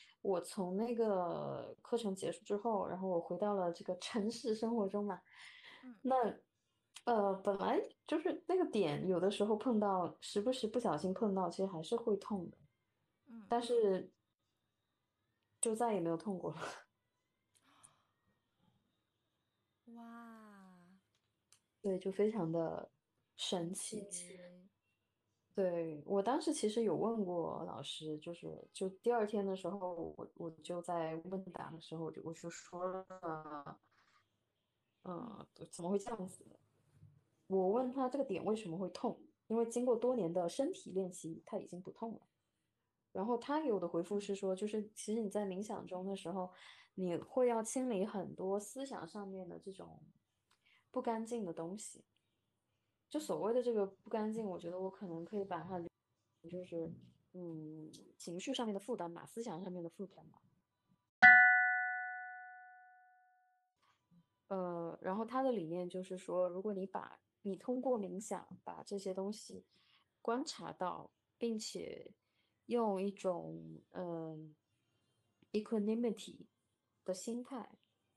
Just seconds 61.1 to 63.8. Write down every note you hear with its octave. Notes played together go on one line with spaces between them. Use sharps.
F#5 F#6 A6 B6